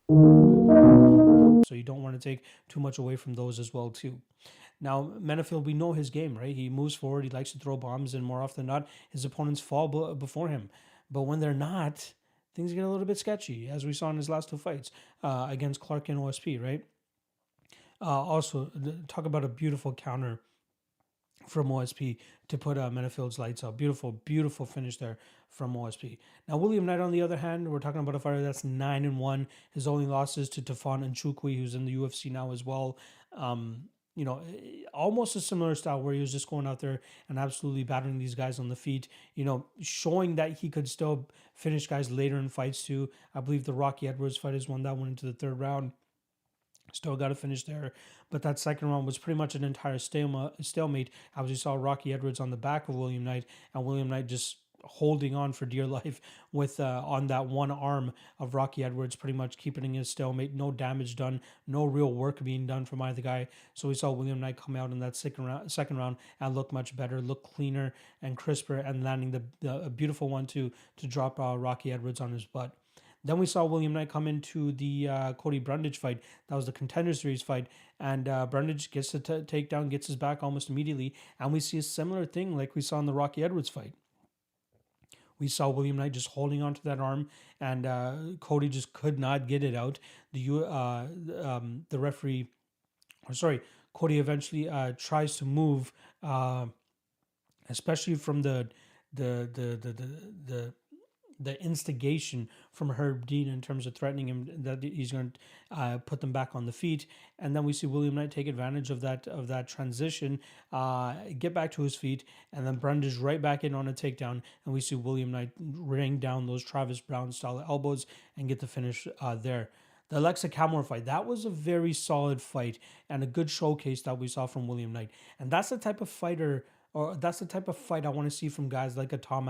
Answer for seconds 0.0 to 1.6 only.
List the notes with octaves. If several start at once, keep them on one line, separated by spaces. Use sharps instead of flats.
D#3
A#3
F#3
A#3
D#4
B2
D#4
D#4
A#3
A#3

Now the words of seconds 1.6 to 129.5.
So you don't want to take too much away from those as well, too. Now, Menifield, we know his game, right? He moves forward. He likes to throw bombs. And more often than not, his opponents fall before him. But when they're not, things get a little bit sketchy, as we saw in his last two fights uh, against Clark and OSP, right? Uh, also, talk about a beautiful counter from OSP to put uh, Menifield's lights out. Beautiful, beautiful finish there from OSP. Now, William Knight, on the other hand, we're talking about a fighter that's 9 and 1. His only losses to Tafon and Nchukwi, who's in the UFC now as well. Um, you know, almost a similar style where he was just going out there and absolutely battering these guys on the feet, you know, showing that he could still finish guys later in fights too. I believe the Rocky Edwards fight is one that went into the third round. Still got to finish there. But that second round was pretty much an entire stalemate. As you saw Rocky Edwards on the back of William Knight, and William Knight just holding on for dear life with uh, on that one arm of Rocky Edwards, pretty much keeping his stalemate. No damage done, no real work being done from either guy. So we saw William Knight come out in that second round, second round and look much better, look cleaner and crisper, and landing the, a beautiful one to to drop uh, Rocky Edwards on his butt. Then we saw William Knight come into the uh, Cody Brundage fight. That was the contender series fight. And uh, Brundage gets the t- takedown, gets his back almost immediately. And we see a similar thing like we saw in the Rocky Edwards fight. We saw William Knight just holding onto that arm, and uh, Cody just could not get it out. The uh, um, the referee, or sorry, Cody eventually uh, tries to move, uh, especially from the the the the the, the the instigation from Herb Dean in terms of threatening him that he's going to uh, put them back on the feet, and then we see William Knight take advantage of that of that transition, uh, get back to his feet, and then Brundage right back in on a takedown, and we see William Knight ring down those Travis Browne style elbows and get the finish uh, there. The Aleksa Camur fight, that was a very solid fight and a good showcase that we saw from William Knight. And that's the type of fighter or that's the type of fight I want to see from guys like a Tom